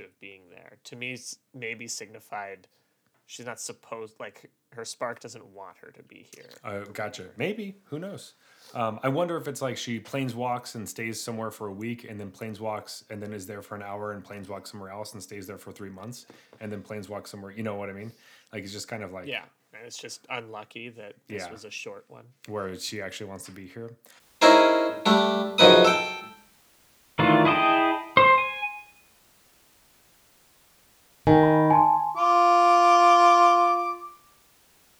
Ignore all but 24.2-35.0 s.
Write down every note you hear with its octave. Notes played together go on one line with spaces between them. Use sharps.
C#4 D#4 E4 G#4 A#4 C5
G3 A3 D4
F#2 C#3 F3 D#4 B4 D#6
A4 G5
D#3 E3 A3 D4 F4
E4 G#4 D#5 G5 A5
C5
G#5
D#3 G#5
B5
G#5 A5 C6
F4 D6